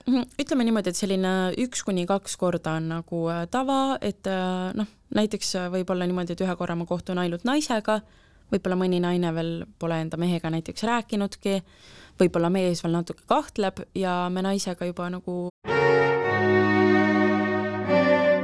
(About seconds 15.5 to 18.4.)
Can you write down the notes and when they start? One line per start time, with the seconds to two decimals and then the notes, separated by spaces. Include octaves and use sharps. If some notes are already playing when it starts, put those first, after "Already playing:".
15.66 C#3 F#4 A4 A#4
16.24 G#2 D#4 F#4
17.85 F#3 C4 D4 D5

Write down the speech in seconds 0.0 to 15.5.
Mhm, ütleme niimoodi, et selline üks kuni kaks korda on nagu äh, tava, et äh, noh, näiteks võib-olla niimoodi, et ühe korra ma kohtun ainult naisega, võib-olla mõni naine veel pole enda mehega näiteks rääkinudki, võib-olla mees veel natuke kahtleb ja me naisega juba nagu